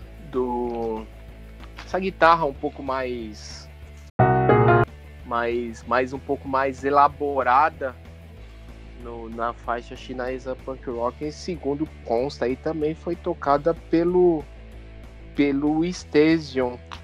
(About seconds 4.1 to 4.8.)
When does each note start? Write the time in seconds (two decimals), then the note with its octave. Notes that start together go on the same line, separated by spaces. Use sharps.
4.19 C2 F#4
4.49 A#2 G#4
4.68 F4